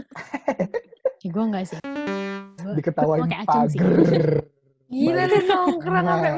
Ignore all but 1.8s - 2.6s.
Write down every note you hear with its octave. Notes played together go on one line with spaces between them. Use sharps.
C#4
D4
G3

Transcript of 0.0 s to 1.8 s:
Ya, gue enggak sih.